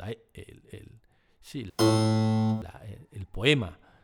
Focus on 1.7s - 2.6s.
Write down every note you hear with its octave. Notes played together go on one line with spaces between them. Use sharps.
A2 C6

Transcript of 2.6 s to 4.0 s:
poema